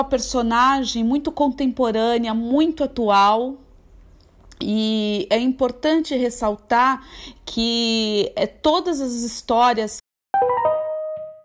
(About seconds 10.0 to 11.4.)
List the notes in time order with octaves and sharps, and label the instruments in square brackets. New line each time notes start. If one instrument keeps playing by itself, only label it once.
[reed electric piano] G5
B4
B5
A#5
D#5